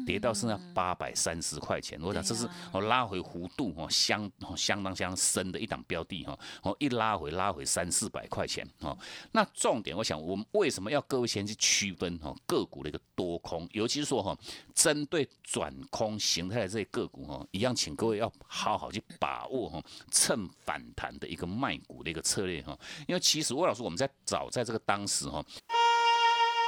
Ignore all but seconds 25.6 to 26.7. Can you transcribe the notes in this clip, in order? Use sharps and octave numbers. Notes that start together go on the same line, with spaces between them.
A#4